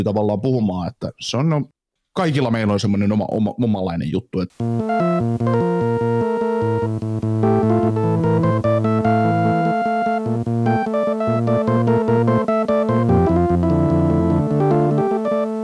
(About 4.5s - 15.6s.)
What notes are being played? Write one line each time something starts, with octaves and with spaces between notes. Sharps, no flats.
A#2
A3
F5
F3 E5
A#2
A#2
C5
A#4
F3
A#2
A#2
A3
A3
A2
A2
A2
A2
A3 G4
A2
F4
A2
A4
E3
A2 A#4
A2 C5
A2 D5
A3 E5
A2 F5
E3
A3
A3
A3
A3
A#2
A#2
A3 G5
A3
D5
A3
E5
A#2
A3 D5
A#2 C5
A3 A#4
A#2 A#4
A3 C5
A3 E5
A3 D5
A#2 C5
F2 G4
F2 E4
F4
F2
E4
D3
F2
A3
D3
D3
G4
A3 F4
A3
G4
A3
D5
A3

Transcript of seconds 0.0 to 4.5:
tavallaan puhumaan, että se on no, kaikilla meillä on semmoinen oma, oma, omanlainen juttu, että